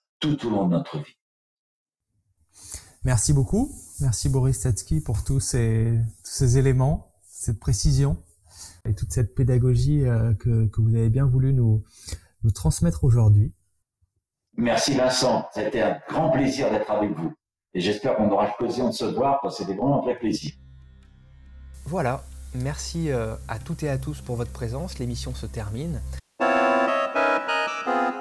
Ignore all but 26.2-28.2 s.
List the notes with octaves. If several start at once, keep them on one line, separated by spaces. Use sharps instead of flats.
B3 C4 E4 F4 C#5 A5
C#5 D#5 E5
C#4 D#4 A#4 B4 E5 G#5
A#4 D#5 G#5 A#5 F#6
D6 E6
B3 C4 F4 G#4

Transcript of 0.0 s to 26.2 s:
tout au long de notre vie. Merci beaucoup. Merci Boris Statsky pour tous ces, tous ces éléments, cette précision et toute cette pédagogie euh, que, que vous avez bien voulu nous, nous transmettre aujourd'hui. Merci Vincent, c'était un grand plaisir d'être avec vous. Et j'espère qu'on aura l'occasion de se voir parce que c'était vraiment un vrai plaisir. Voilà, merci euh, à toutes et à tous pour votre présence. L'émission se termine.